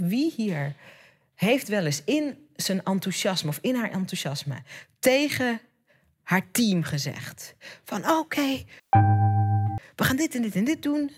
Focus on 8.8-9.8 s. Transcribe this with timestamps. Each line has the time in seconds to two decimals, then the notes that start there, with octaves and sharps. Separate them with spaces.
8.93 G#2 G5